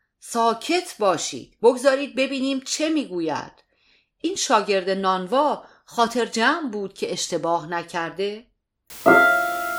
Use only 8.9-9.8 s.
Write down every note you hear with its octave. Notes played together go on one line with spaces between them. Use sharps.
E5 F5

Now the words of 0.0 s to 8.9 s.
ساکت باشید بگذارید ببینیم چه می‌گوید. این شاگرد نانوا خاطر جمع بود که اشتباه نکرده؟